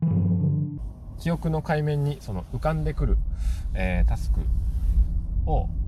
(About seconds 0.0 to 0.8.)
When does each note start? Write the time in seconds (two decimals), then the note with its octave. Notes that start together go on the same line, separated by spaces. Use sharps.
0.02 E3
0.10 G2 F3
0.40 D3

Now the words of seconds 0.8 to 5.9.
記憶の海面にその浮かんでくる、えー、タスクを